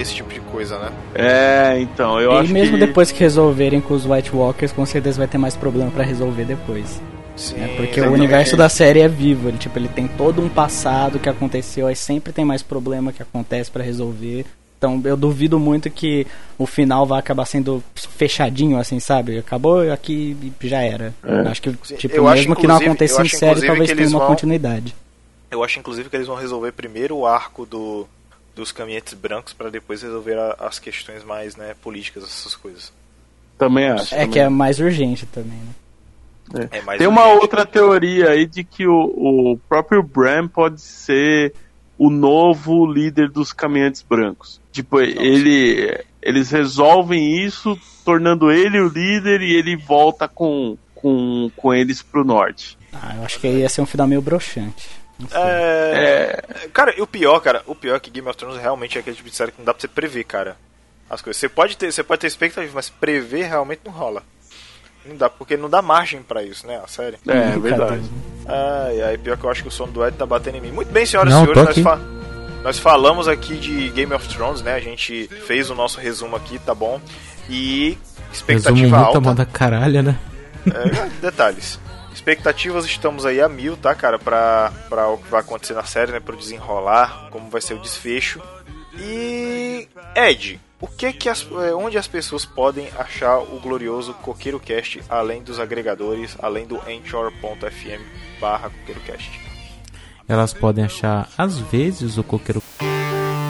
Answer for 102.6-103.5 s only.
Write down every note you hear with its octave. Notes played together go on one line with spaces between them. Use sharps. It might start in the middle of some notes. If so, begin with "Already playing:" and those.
D3 G4
G4